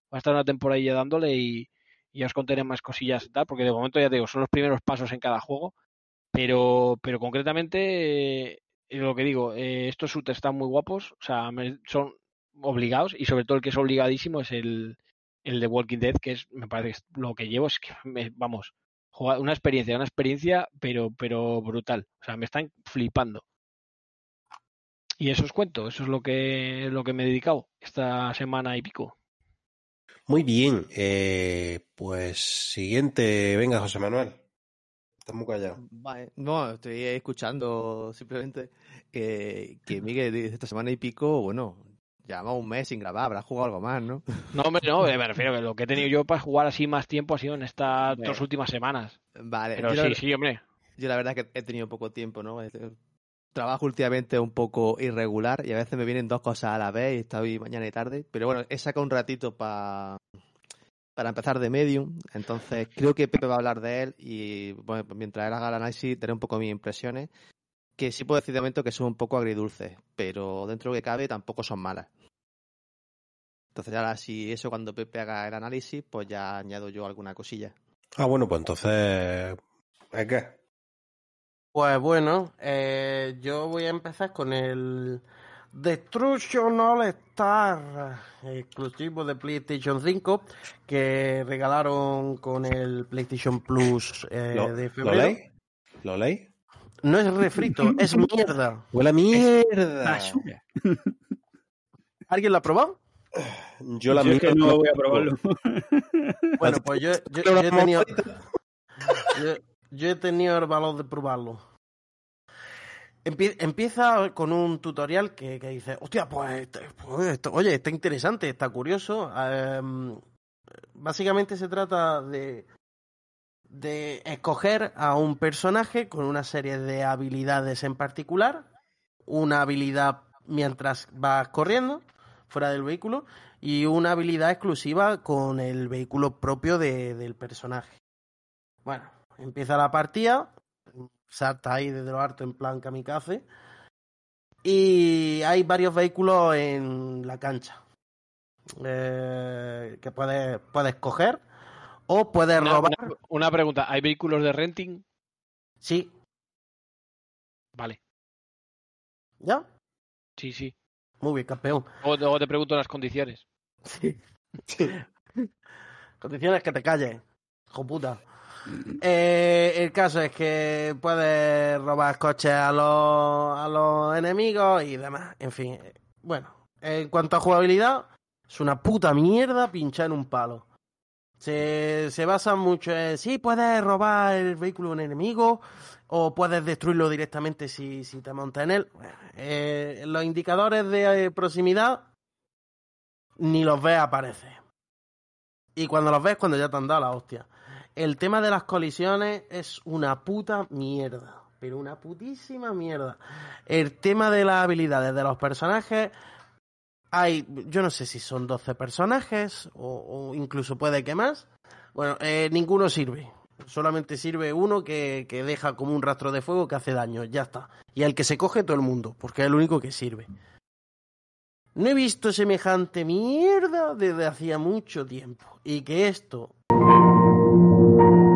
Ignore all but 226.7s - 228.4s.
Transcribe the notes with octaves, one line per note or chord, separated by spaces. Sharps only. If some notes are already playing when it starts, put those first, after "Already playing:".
Already playing: A#2 F3 A#5
C6
F3 A#5
A#2
F3
A#2
F3 A#5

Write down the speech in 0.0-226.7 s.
Va a estar una temporada dándole y, y, os contaré más cosillas y tal, porque de momento ya te digo, son los primeros pasos en cada juego, pero, pero concretamente, eh, lo que digo, eh, estos shooters están muy guapos, o sea, me, son obligados y sobre todo el que es obligadísimo es el, el de Walking Dead, que es, me parece que lo que llevo es que, me, vamos, una experiencia, una experiencia, pero, pero brutal. O sea, me están flipando. Y eso os cuento, eso es lo que, lo que me he dedicado esta semana y pico. Muy bien, eh, pues siguiente, venga José Manuel. Estamos callados. Vale. No, estoy escuchando simplemente que, que Miguel dice esta semana y pico, bueno, Llevamos un mes sin grabar, habrás jugado algo más, ¿no? No, hombre, no, me refiero que lo que he tenido yo para jugar así más tiempo ha sido en estas dos últimas semanas. Vale, pero sí, sí, hombre. Yo la verdad es que he tenido poco tiempo, ¿no? Trabajo últimamente un poco irregular y a veces me vienen dos cosas a la vez y estoy mañana y tarde. Pero bueno, he sacado un ratito para para empezar de Medium, entonces creo que Pepe va a hablar de él y bueno, mientras él haga el análisis daré un poco mis impresiones que sí puedo decir de momento que son un poco agridulces, pero dentro de lo que cabe tampoco son malas. Entonces ahora si eso cuando Pepe haga el análisis, pues ya añado yo alguna cosilla. Ah, bueno, pues entonces... ¿Es qué? Pues bueno, eh, yo voy a empezar con el Destruction All Star, exclusivo de PlayStation 5, que regalaron con el PlayStation Plus eh, ¿Lo, de ¿Lo febrero. leí? ¿Lo leí? No es refrito, es mierda. ¡Huele a mierda! Basura. ¿Alguien lo ha probado? Yo la Yo es que mierda- no voy a probarlo. Bueno, pues yo, yo- yo he tenido, yo, yo he tenido el valor de probarlo. Empie- empieza con un tutorial que, que dice, hostia, pues, este- pues esto- oye, está interesante, está curioso. Em, básicamente se trata de, de escoger a un personaje con una serie de habilidades en particular, una habilidad mientras vas corriendo fuera del vehículo y una habilidad exclusiva con el vehículo propio de- del personaje. Bueno, empieza la partida, salta ahí desde lo alto en plan kamikaze y hay varios vehículos en la cancha eh, que puedes, puedes coger o puedes Una, robar. una- una pregunta, ¿hay vehículos de renting? Sí, Vale, ¿ya? sí, sí. Muy bien, campeón. O te pregunto las condiciones. Sí. Condiciones que te calles, hijo puta. Eh, el caso es que puedes robar coches a los, a los enemigos y demás. En fin, eh, bueno, en cuanto a jugabilidad, es una puta mierda pinchar en un palo. Se, se basa mucho en, sí, puedes robar el vehículo de un enemigo o puedes destruirlo directamente si, si te montas en él. Eh, los indicadores de eh, proximidad ni los ves aparecer. Y cuando los ves, cuando ya te han dado la hostia. El tema de las colisiones es una puta mierda. Pero una putísima mierda. El tema de las habilidades de los personajes. Hay, yo no sé si son 12 personajes o, incluso puede que más. Bueno, eh, ninguno sirve. Solamente sirve uno que, que deja como un rastro de fuego que hace daño. Ya está. Y al que se coge todo el mundo, porque es el único que sirve. No he visto semejante mierda desde hacía mucho tiempo. Y que esto